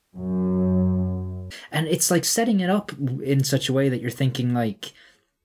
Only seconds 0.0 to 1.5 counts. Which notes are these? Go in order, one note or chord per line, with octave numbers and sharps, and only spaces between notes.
F#2